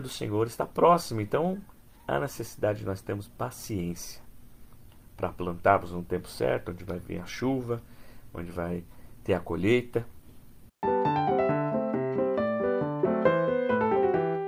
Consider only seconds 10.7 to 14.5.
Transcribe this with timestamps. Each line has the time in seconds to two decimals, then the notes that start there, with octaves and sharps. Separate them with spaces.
10.83 G3 B3 A5
11.05 D3 A5
11.16 G5
11.27 G3 C4 F#5
11.39 E5
11.49 D3
11.72 A3 C4
11.94 C3
12.15 G3 C4
12.37 A2 D5
12.60 G3 B3
12.81 D3
13.03 F#3 A3 C4
13.25 E3 C5
13.48 B3
13.69 A2 B4
13.81 A4
13.91 G3 C4 G4
14.03 F#4
14.14 E3 G4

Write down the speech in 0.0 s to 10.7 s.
do Senhor está próxima. Então, há necessidade de nós termos paciência para plantarmos no tempo certo, onde vai vir a chuva, onde vai ter a colheita.